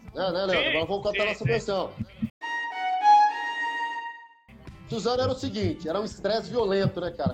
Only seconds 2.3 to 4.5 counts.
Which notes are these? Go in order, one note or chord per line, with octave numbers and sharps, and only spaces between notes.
A#5
F#5
G#5
A#5